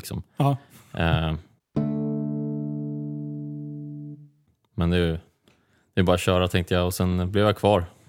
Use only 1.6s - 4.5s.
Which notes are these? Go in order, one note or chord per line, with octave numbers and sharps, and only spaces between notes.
D3 A3